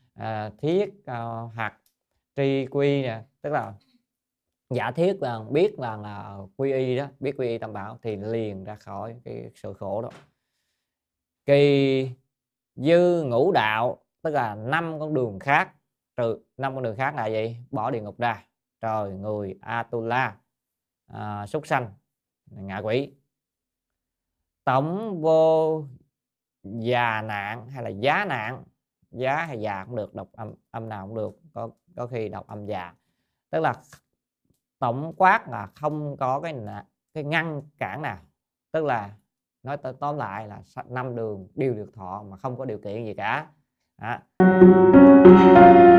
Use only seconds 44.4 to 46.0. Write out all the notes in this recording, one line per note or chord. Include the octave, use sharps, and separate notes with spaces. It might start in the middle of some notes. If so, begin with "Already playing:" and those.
Already playing: F#3 F#4
F#3
C#4
F#3
F4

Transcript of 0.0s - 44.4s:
à, thiết à, hạt tri quy nè tức là giả thiết là biết là, là quy y đó biết quy y tam bảo thì liền ra khỏi cái sự khổ đó. Kỳ dư ngũ đạo tức là năm con đường khác. Trừ năm con đường khác là gì? Bỏ địa ngục ra. Trời người atula. À, súc sanh ngạ quỷ. Tổng vô già nạn hay là giá nạn? Giá hay già cũng được đọc âm âm nào cũng được. Có có khi đọc âm già. Tức là tổng quát là không có cái cái ngăn cản nào. Tức là nói tóm lại là năm đường đều được thọ mà không có điều kiện gì cả. À,